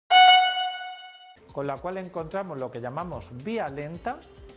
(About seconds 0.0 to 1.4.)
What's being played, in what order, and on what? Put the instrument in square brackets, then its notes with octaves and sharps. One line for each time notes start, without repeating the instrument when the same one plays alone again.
[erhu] F#5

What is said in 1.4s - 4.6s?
con la cual encontramos lo que llamamos vía lenta,